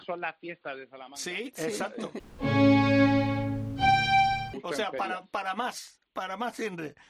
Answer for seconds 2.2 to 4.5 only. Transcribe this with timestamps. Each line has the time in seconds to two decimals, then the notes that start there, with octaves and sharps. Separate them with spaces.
2.43 A2 C#3 A3 C#4
3.79 D2 A#2 G5